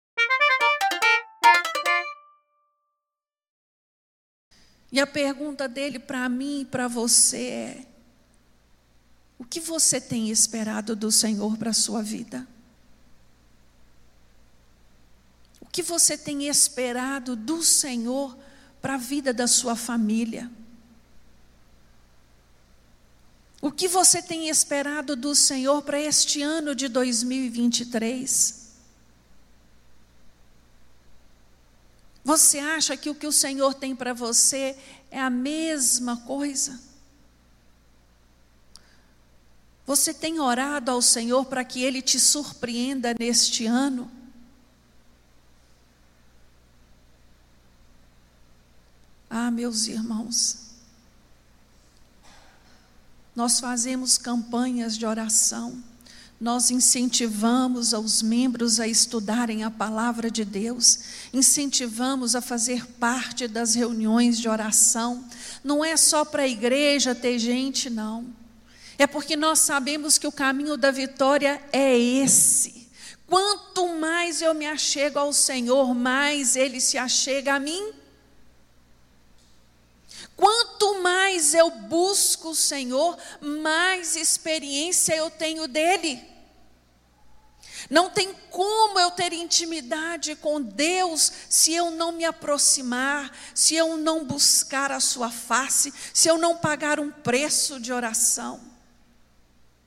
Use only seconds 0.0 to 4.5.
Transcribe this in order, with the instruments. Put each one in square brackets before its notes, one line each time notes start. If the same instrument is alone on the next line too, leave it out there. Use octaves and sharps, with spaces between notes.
[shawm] A#4
C5
D5
C5
[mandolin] A#4 [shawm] D5
[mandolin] G4
F4
[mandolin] A4 [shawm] A#4
[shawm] F4 [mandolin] A#4
[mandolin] F5
E5
D5
[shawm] F4 [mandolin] D5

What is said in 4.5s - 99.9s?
E a pergunta dele para mim e para você é: o que você tem esperado do Senhor para a sua vida? O que você tem esperado do Senhor para a vida da sua família? O que você tem esperado do Senhor para este ano de 2023? Você acha que o que o Senhor tem para você é a mesma coisa? Você tem orado ao Senhor para que Ele te surpreenda neste ano? Ah, meus irmãos, nós fazemos campanhas de oração nós incentivamos os membros a estudarem a palavra de Deus, incentivamos a fazer parte das reuniões de oração. Não é só para a igreja ter gente, não. É porque nós sabemos que o caminho da vitória é esse. Quanto mais eu me achego ao Senhor, mais Ele se achega a mim. Quanto mais eu busco o Senhor, mais experiência eu tenho dele. Não tem como eu ter intimidade com Deus se eu não me aproximar, se eu não buscar a Sua face, se eu não pagar um preço de oração.